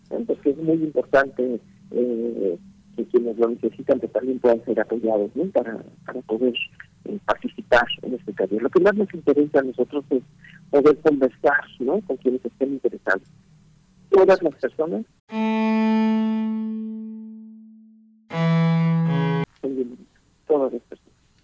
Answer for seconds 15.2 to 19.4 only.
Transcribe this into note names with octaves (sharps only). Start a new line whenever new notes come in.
A3
E3
C#3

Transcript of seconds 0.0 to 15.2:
porque es muy importante eh, que quienes lo necesitan que también puedan ser apoyados para, para poder eh, participar en este taller. Lo que más nos interesa a nosotros es poder conversar ¿no? con quienes estén interesados. Todas las personas